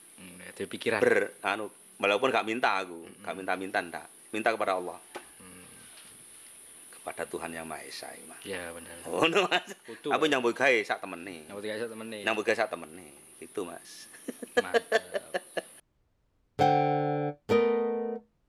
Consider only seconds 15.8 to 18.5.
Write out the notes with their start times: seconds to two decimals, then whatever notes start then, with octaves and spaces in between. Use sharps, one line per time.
16.59 D3 C5 F#5 G5
17.49 A3 B3 A#4 D#5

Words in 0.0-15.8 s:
Hmm, itu pikiran. Ber anu walaupun gak minta aku, gak minta-minta ndak. Minta kepada Allah. Kepada Tuhan yang Maha Esa Mas. Ya, benar. Oh, no, Mas. Kudu, Aku nyambut gawe sak temene. Nyambut gawe temen nih. Nyambut gawe sak temene. Itu, Mas. Mantap.